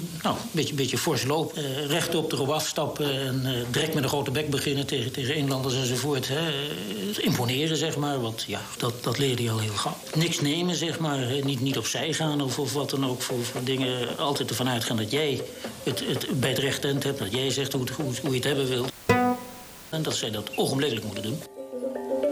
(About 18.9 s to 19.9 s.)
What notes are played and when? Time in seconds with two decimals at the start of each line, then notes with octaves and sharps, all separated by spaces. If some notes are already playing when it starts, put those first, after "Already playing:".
19.09 B3